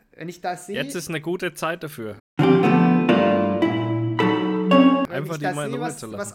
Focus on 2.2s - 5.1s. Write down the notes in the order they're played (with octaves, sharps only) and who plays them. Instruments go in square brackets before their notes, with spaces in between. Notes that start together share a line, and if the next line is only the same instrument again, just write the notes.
[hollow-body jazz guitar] D3 F3 C4 G4
D3 D#3 F3 A3 B3
G2 A3 A#3 D4 E4 F4
A#2 E4
F#3 D#4 A4 B5
C4 C#4 C#5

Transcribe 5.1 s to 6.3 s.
Einfach die mal in Ruhe was, zu was lassen.